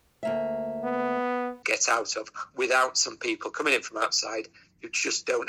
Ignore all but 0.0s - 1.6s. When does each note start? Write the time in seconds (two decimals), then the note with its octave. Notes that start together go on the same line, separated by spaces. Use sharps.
0.23 D2 A#3 E5
0.84 B3